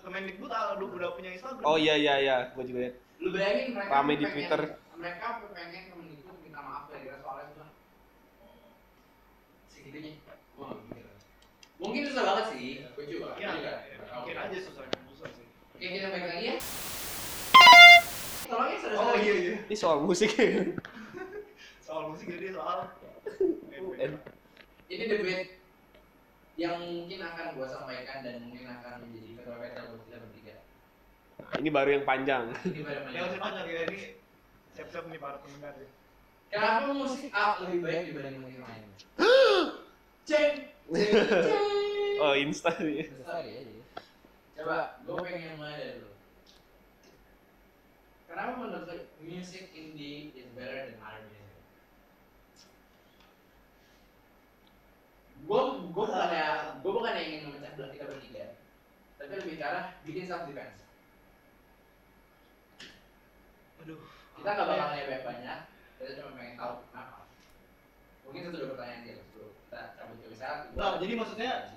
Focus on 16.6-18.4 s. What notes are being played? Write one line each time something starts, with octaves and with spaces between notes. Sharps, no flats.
C6
F5
B5
F5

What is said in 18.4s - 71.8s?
Tolong ya, saudara. Oh iya iya. Ini soal musik. Soal musik jadi soal UN. Ini debate yang mungkin akan gue sampaikan dan mungkin akan menjadi ketua PTA buat kita bertiga. ini baru yang panjang. Ini pada yang masih panjang ya ini siap-siap nih para pendengar ya. Kenapa musik A lebih baik dibanding musik lain? Ceng, ceng, ceng. Oh insta nih. Besar ya. Coba, gue pengen mulai dari dulu. Kenapa menurut music indie is better than other music? Gue gue bukannya gue bukannya ingin memecah belah kita bertiga, tapi lebih ke arah bikin self defense. Aduh. Kita nggak bakal nanya banyak banyak, kita cuma pengen tahu kenapa. Mungkin satu dua pertanyaan dia sebelum kita cabut ke wisata. Nah, jadi maksudnya